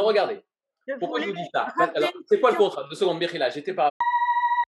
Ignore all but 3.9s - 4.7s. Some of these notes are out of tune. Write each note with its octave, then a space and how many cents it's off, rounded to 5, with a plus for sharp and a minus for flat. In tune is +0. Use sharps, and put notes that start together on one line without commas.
B5 -45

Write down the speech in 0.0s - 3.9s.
regardez. Pourquoi je vous dis ça? C'est quoi le contrat Deux secondes, Mirila, j'étais par